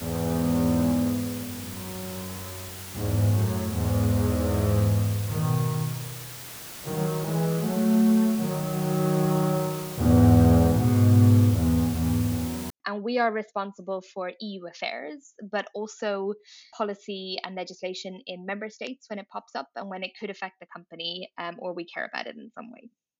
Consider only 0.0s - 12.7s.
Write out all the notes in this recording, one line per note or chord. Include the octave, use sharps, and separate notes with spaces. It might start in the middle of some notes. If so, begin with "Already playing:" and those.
Already playing: E2 G#2
F#2
E2 G#2
F#2 A2
E2 G#2
B2 D#3
D#3 F#3
E3 G#3
F#3 A3
D#3 F#3
E2 G#2
G#2 B2
E2 G#2
E2 G#2
F#2